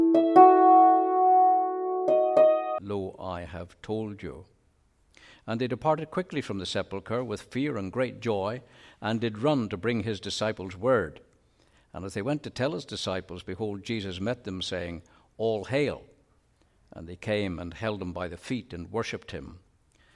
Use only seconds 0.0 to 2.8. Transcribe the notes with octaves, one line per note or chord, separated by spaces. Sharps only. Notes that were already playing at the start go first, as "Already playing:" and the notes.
Already playing: A3 E4
E5
F#4
D#5
D#5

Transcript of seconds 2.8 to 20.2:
Lo, I have told you. And they departed quickly from the sepulchre with fear and great joy, and did run to bring his disciples word. And as they went to tell his disciples, behold, Jesus met them, saying, All hail! And they came and held him by the feet and worshipped him.